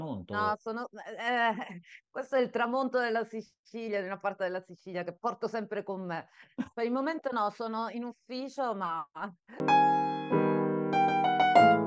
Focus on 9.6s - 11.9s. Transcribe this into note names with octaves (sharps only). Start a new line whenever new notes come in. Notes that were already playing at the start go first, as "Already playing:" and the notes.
Already playing: D#3 G3 C4
G#5
D#3 G3 B3
G5
G5
F#5
F#5
A2 E3 G#3 F5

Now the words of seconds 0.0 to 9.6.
No, tramonto. sono... eh, questo è il tramonto della Sicilia, di una parte della Sicilia che porto sempre con me. Per il momento no, sono in ufficio, ma,